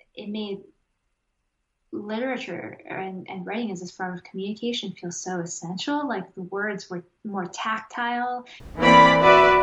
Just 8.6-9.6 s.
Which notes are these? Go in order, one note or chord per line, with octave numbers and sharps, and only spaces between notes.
E3 A#3 C4 D5 B5
F#4 B4 D5 E5